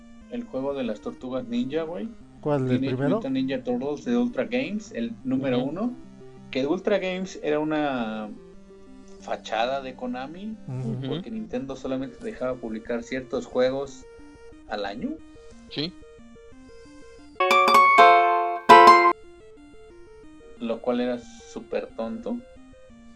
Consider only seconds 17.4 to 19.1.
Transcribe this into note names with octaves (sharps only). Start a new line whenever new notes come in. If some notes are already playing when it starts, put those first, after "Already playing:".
Already playing: F#4 C#5
D6
D6
C#6
F4 A4 C5
F4 A4 C5 B5
C6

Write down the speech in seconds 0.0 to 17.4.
el juego de las tortugas ninja, güey. ¿cuál el Teenage primero? Mutant Ninja Turtles de Ultra Games, el número uno. Que Ultra Games era una fachada de Konami, porque Nintendo solamente dejaba publicar ciertos juegos al año, Sí.